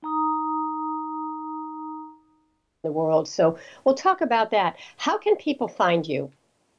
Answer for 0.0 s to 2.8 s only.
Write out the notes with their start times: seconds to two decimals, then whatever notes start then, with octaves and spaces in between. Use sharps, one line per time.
0.03 D#4 A#5 D#6